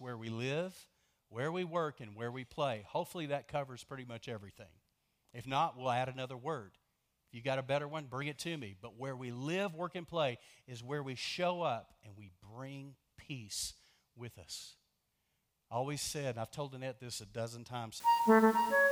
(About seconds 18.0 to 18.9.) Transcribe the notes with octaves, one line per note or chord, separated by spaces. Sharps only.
A#5
A3
A3
A#5
C#5